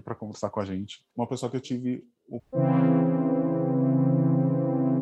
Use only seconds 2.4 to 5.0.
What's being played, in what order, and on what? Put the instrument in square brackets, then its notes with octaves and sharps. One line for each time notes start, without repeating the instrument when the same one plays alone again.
[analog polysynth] C#3 E3 C4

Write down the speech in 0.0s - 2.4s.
para conversar com a gente, uma pessoa que eu tive o